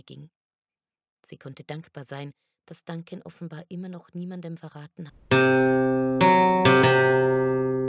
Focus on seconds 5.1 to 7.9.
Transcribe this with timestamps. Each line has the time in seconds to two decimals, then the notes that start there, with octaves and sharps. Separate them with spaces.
5.31 C3
6.21 F#3
6.65 C3
6.83 C3